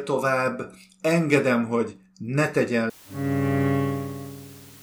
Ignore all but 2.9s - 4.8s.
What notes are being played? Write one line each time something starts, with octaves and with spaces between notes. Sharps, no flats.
G2 C#3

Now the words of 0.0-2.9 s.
tovább engedem, hogy ne tegyen